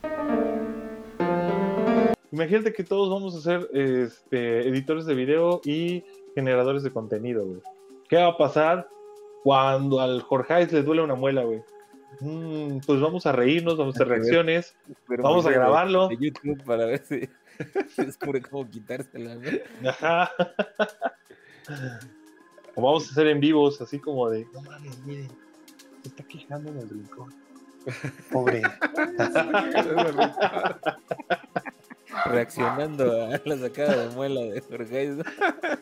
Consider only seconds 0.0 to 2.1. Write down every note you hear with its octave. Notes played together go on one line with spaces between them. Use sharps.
D#4
D4
A#3
A3
F3
G3
A3
A#3
A3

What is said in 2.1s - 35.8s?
imagínate que todos vamos a ser este, editores de video y generadores de contenido, güey. ¿Qué va a pasar cuando al Jorge le duele una muela, güey? Mm, pues vamos a reírnos, vamos a hacer reacciones, Pero vamos a grabarlo. De YouTube para ver si descubre cómo quitársela. Ajá. O vamos a hacer en vivos, así como de, no mames, miren, se está quejando en el rincón. Pobre. Reaccionando a la sacada de muela de Jorge.